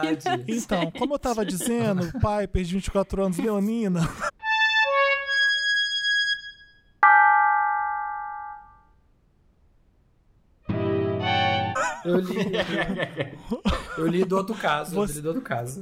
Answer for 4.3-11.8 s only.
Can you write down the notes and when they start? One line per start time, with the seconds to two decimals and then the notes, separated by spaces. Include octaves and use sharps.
4.42 A5
4.84 C#5
5.27 G#6
7.03 G#5 A5 D6 F6 G6 B6
10.69 G2 A#2 E3 E4 G4 D#5
11.22 C#5 F#5 G5 A5